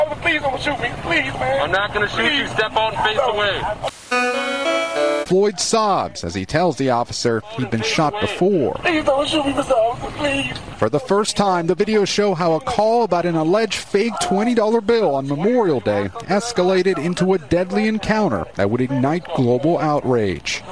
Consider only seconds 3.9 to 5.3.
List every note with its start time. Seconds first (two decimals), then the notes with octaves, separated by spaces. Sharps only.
4.11 B3
4.34 C#4
4.65 E4
4.95 D3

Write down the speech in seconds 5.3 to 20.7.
Floyd sobs as he tells the officer he'd been shot before. Please don't shoot me, Mr. Officer. Please. For the first time, the videos show how a call about an alleged fake $20 bill on Memorial Day escalated into a deadly encounter that would ignite global outrage.